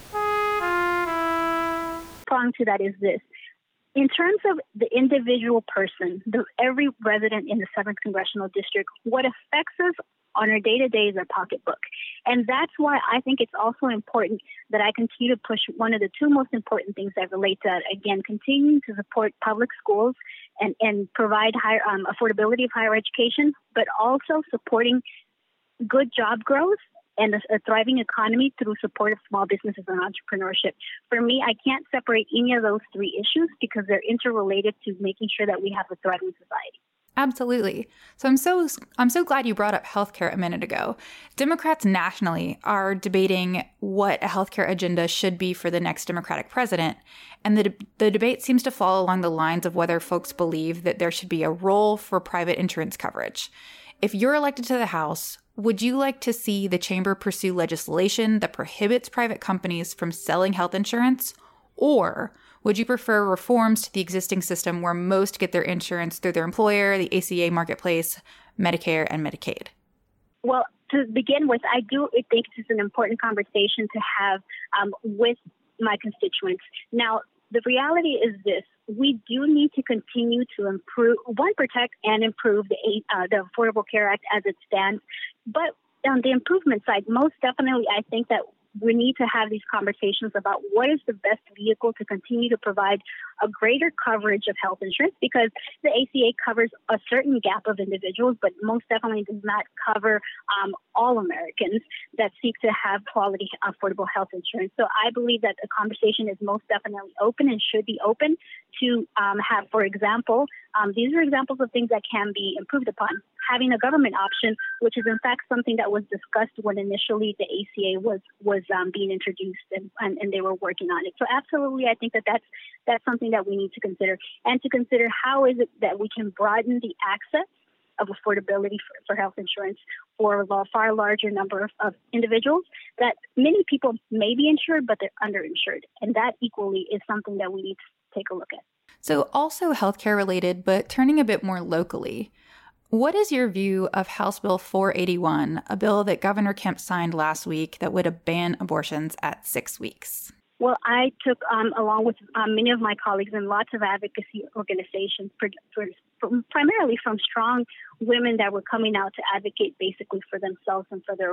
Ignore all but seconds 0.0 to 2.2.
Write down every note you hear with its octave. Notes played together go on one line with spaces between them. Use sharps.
G#4
F4
E4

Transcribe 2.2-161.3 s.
prong to that is this. In terms of the individual person, the, every resident in the 7th Congressional District, what affects us on our day to day is our pocketbook. And that's why I think it's also important that I continue to push one of the two most important things that relate to, again, continuing to support public schools and, and provide higher um, affordability of higher education, but also supporting good job growth and a, a, thriving economy through support of small businesses and entrepreneurship. For me, I can't separate any of those three issues because they're interrelated to making sure that we have a thriving society. Absolutely. So I'm so I'm so glad you brought up healthcare a minute ago. Democrats nationally are debating what a healthcare agenda should be for the next Democratic president, and the de- the debate seems to fall along the lines of whether folks believe that there should be a role for private insurance coverage. If you're elected to the House, would you like to see the chamber pursue legislation that prohibits private companies from selling health insurance or would you prefer reforms to the existing system where most get their insurance through their employer, the ACA marketplace, Medicare, and Medicaid? Well, to begin with, I do think this is an important conversation to have um, with my constituents. Now, the reality is this we do need to continue to improve, one, protect and improve the, uh, the Affordable Care Act as it stands. But on the improvement side, most definitely, I think that we need to have these conversations about what is the best vehicle to continue to provide a greater coverage of health insurance because the ACA covers a certain gap of individuals, but most definitely does not cover um, all Americans that seek to have quality, affordable health insurance. So I believe that the conversation is most definitely open and should be open to um, have, for example, um, these are examples of things that can be improved upon. Having a government option, which is in fact something that was discussed when initially the ACA was was um, being introduced and, and, and they were working on it. So absolutely, I think that that's that's something that we need to consider and to consider how is it that we can broaden the access of affordability for, for health insurance for a far larger number of, of, individuals that many people may be insured, but they're underinsured. And that equally is something that we need to take a look at. So, also healthcare related, but turning a bit more locally. What is your view of House Bill 481, a bill that Governor Kemp signed last week that would ban abortions at six weeks? Well, I took, um, along with um, many of my colleagues and lots of advocacy organizations, primarily from strong women that were coming out to advocate basically for themselves and for their